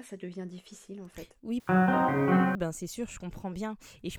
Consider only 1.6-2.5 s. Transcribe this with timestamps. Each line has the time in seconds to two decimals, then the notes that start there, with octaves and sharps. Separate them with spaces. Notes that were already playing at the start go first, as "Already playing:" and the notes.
1.69 F#3
1.88 C4 D#4
2.08 C#3
2.28 F#3 C4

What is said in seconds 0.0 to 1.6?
ça devient difficile en fait. Oui,